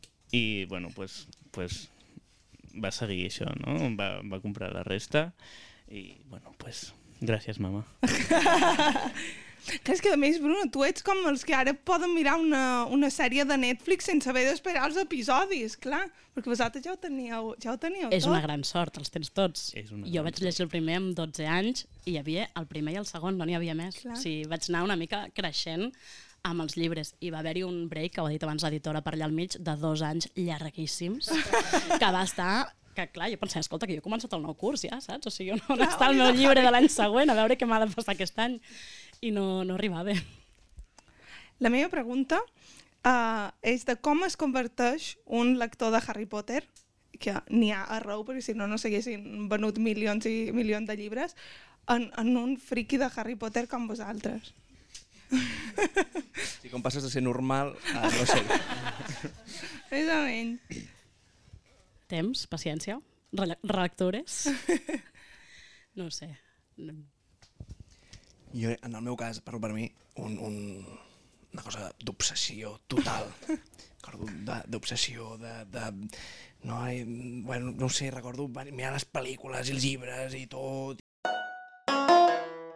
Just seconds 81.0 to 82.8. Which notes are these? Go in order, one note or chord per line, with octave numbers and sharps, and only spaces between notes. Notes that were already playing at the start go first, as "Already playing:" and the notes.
F#5
C#4
F4
E3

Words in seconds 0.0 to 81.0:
i, bueno, pues, pues va seguir això, no? Va, va comprar la resta i, bueno, pues, gràcies, mama. Que és que a més, Bruno, tu ets com els que ara poden mirar una, una sèrie de Netflix sense haver d'esperar els episodis, clar, perquè vosaltres ja ho teníeu, ja ho teníeu És tot. una gran sort, els tens tots. És una jo vaig llegir el primer amb 12 anys i hi havia el primer i el segon, no n'hi havia més. Clar. O sigui, vaig anar una mica creixent amb els llibres i va haver-hi un break, que ho ha dit abans l'editora per allà al mig, de dos anys llarguíssims, que va estar que clar, jo pensava, escolta, que jo he començat el nou curs ja, saps? O sigui, on Clar, està el meu llibre de l'any següent, a veure què m'ha de passar aquest any. I no, no arribava. La meva pregunta uh, és de com es converteix un lector de Harry Potter, que n'hi ha arreu, perquè si no, no s'haguessin venut milions i milions de llibres, en, en un friqui de Harry Potter com vosaltres. Si com passes de ser normal a no ser. Més o menys. Temps, paciència, relectures. No ho sé. Jo, en el meu cas, parlo per mi, un, un, una cosa d'obsessió total. Recordo de- d'obsessió, de, de, no, eh, bueno, no ho sé, recordo mirar les pel·lícules i els llibres i tot,